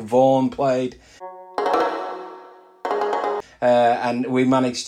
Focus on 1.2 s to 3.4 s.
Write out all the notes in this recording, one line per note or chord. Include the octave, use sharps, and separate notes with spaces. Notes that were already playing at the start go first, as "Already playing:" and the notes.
Already playing: F#3
G#3
F#3
E3
F#3
F#3
G#3
G#3
F#3
G#3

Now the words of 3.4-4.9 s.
Uh, and we managed